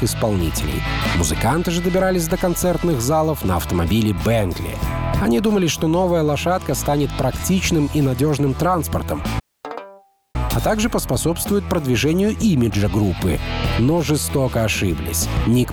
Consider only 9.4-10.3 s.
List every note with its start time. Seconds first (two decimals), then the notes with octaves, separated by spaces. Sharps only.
9.65 D3
9.71 A#3
9.77 G3